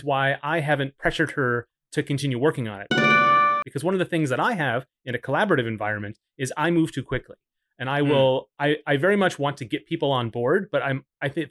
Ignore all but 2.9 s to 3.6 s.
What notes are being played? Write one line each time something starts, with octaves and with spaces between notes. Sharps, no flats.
F#5
D5
D6
G5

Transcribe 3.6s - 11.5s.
Because one of the things that I have in a collaborative environment is I move too quickly, and I Mm. will I, I very much want to get people on board, but I'm I th-